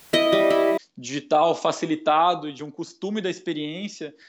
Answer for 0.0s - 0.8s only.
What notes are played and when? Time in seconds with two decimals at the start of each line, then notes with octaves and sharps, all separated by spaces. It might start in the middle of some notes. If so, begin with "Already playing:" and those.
0.13 E4 D#5
0.32 G3
0.50 E4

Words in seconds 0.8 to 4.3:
digital facilitado e de um costume da experiência,